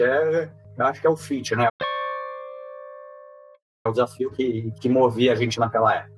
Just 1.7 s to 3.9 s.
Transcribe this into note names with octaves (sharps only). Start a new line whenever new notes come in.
C5 D5 C#6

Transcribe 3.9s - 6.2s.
O desafio que, que movia a gente naquela época.